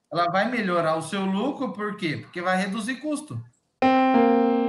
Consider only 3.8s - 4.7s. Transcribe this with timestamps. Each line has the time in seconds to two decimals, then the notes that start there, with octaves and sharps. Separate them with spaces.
3.82 C4
4.14 A#3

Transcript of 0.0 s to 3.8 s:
Ela vai melhorar o seu lucro, por quê? Porque vai reduzir custo.